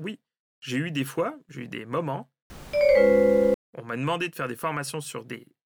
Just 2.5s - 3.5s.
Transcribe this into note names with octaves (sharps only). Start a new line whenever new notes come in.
D5
C#5
C5
G#3 C#4 F4 B4